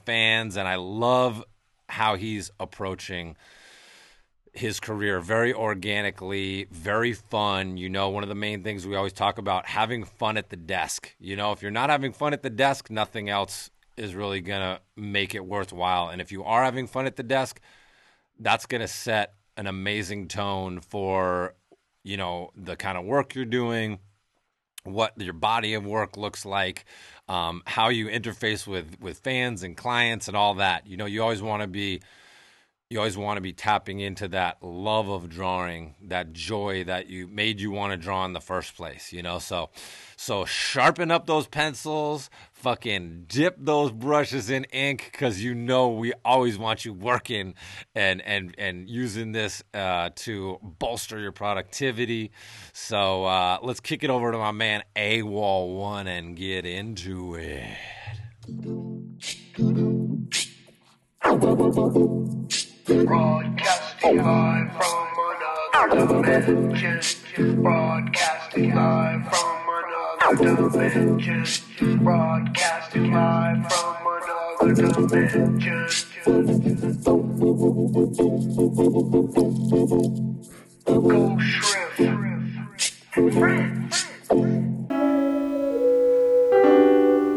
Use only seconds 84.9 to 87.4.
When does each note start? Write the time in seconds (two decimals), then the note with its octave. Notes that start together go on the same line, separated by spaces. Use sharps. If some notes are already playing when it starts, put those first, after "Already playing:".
Already playing: C#4 E4
84.99 D5
85.16 C#5
85.32 D5
85.54 C#5
85.71 A#4
85.76 B4
86.52 G4
86.64 D4 F#4